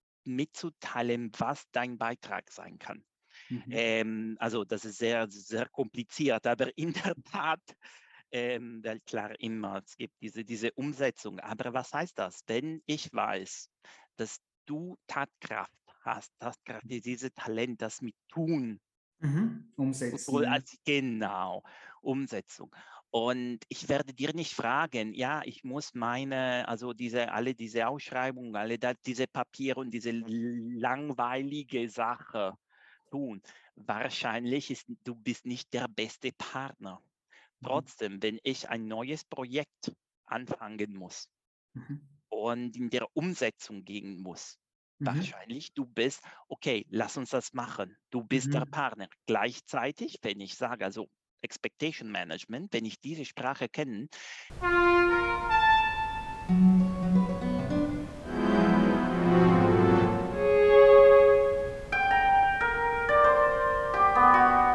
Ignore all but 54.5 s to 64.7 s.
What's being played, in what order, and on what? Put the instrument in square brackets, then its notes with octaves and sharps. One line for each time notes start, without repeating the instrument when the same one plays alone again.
[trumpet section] F4
A#4
A5
[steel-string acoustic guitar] F#3
C#5
F#3
B4
C#5
B3
C3
D4
[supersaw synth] F3 F#3 G#3 B3 E4 G6
B3 D#4
G#2 B2 F3 C4 F#4
A#2 F#3 A4
[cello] G#4 C#5
[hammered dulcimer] G5
A#5
A#4
D5
C5
G4
B3
F#4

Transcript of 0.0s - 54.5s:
mitzuteilen, was dein Beitrag sein kann. Mhm. Ähm, also das ist sehr, sehr kompliziert, aber in der Tat, ähm, weil klar immer, es gibt diese, diese Umsetzung. Aber was heißt das? Wenn ich weiß, dass du Tatkraft hast, Tatkraft, dieses Talent, das mit Tun Mhm. Umsetzen. Also, genau, Umsetzung. Und ich werde dir nicht fragen, ja, ich muss meine, also diese, alle diese Ausschreibungen, alle da, diese Papiere und diese langweilige Sache tun. Wahrscheinlich ist, du bist nicht der beste Partner. Mhm. Trotzdem, wenn ich ein neues Projekt anfangen muss mhm. und in der Umsetzung gehen muss, mhm. wahrscheinlich du bist, okay, lass uns das machen. Du bist mhm. der Partner. Gleichzeitig, wenn ich sage, also Expectation Management, wenn ich diese Sprache kenne,